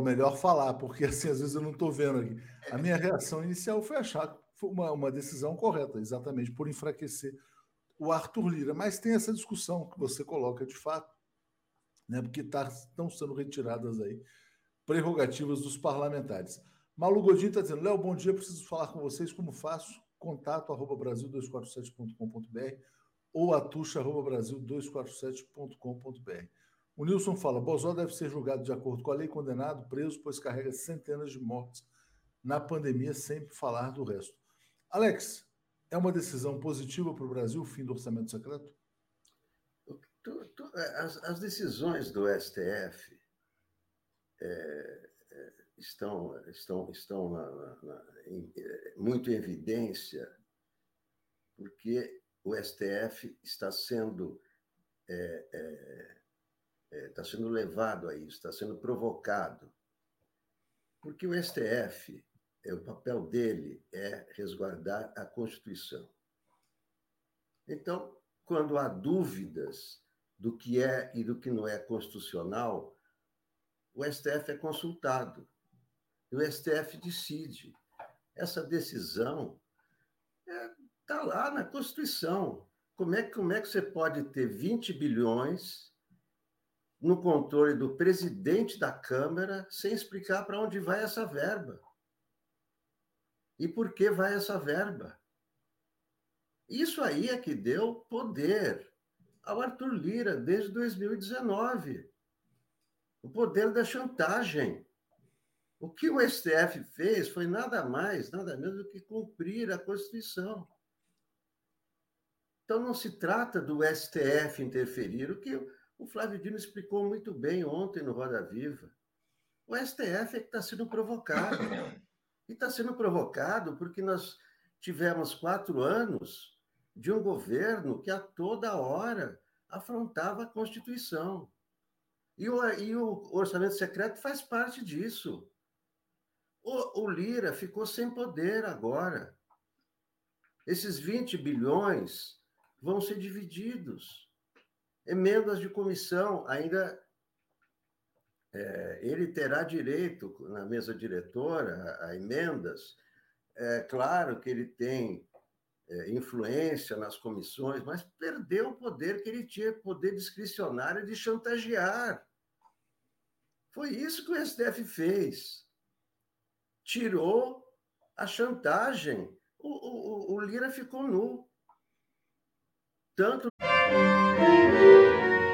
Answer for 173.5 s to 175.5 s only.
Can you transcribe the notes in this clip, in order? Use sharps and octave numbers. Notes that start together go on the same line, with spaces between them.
C5 D5 F5
G3 D4 C5
E4 F4 A#4 E5
A2 C#4 G4 A#4 B4
F#4 A#4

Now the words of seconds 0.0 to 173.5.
melhor falar, porque assim, às vezes eu não estou vendo aqui. A minha reação inicial foi achar que foi uma, uma decisão correta, exatamente por enfraquecer o Arthur Lira. Mas tem essa discussão que você coloca de fato, né, porque tá, estão sendo retiradas aí prerrogativas dos parlamentares. Malu Godinho está dizendo: Léo, bom dia, preciso falar com vocês. Como faço? Contato arroba brasil247.com.br ou atucha arroba brasil247.com.br. O Nilson fala: Bozó deve ser julgado de acordo com a lei, condenado, preso, pois carrega centenas de mortes na pandemia, sem falar do resto. Alex, é uma decisão positiva para o Brasil o fim do orçamento secreto? As, as decisões do STF é, é estão, estão, estão na, na, em, é, muito em evidência, porque o STF está sendo, é, é, é, está sendo levado a isso, está sendo provocado. Porque o STF, é, o papel dele é resguardar a Constituição. Então, quando há dúvidas do que é e do que não é constitucional, o STF é consultado e o STF decide. Essa decisão está é, tá lá na Constituição. Como é, como é que você pode ter 20 bilhões no controle do presidente da Câmara sem explicar para onde vai essa verba? E por que vai essa verba? Isso aí é que deu poder ao Arthur Lira desde 2019. O poder da chantagem O que o STF fez foi nada mais, nada menos do que cumprir a Constituição. Então, não se trata do STF interferir, o que o Flávio Dino explicou muito bem ontem no Roda Viva. O STF é que está sendo provocado. E está sendo provocado porque nós tivemos quatro anos de um governo que a toda hora afrontava a Constituição. E o, e o orçamento secreto faz parte disso. O, o Lira ficou sem poder agora. Esses 20 bilhões vão ser divididos. Emendas de comissão, ainda é, ele terá direito, na mesa diretora, a, a emendas. É claro que ele tem é, influência nas comissões, mas perdeu o poder que ele tinha, poder discricionário de chantagear. Foi isso que o STF fez. Tirou a chantagem. O, o, o Lira ficou nu, tanto